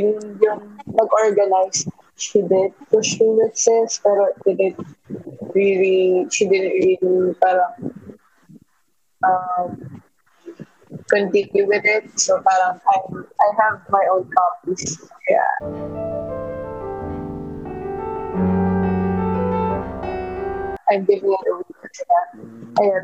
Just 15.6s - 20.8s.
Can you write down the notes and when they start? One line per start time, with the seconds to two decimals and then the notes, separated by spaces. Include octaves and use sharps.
15.61 G2 E3 A3 D5
15.78 D5
15.95 E5
16.12 D5
16.29 C5
16.46 C5
16.63 A4
16.81 G4
16.97 E2 D3 A3
17.65 F#4
17.82 G4
17.98 A4
18.16 F#4
18.32 F#2 F#3 A3 G4
18.50 G4
18.66 G4
18.83 F#4
19.00 G4
19.17 A4
19.34 B4
19.51 A4
19.68 C2 C3 G3 G4
20.03 F#4
20.36 G4
20.54 G4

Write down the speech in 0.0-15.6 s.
mean, yung mag-organize, she did push through with sales, pero it didn't really, she didn't really parang um, continue with it. So parang I'm, I have my own copies. Kaya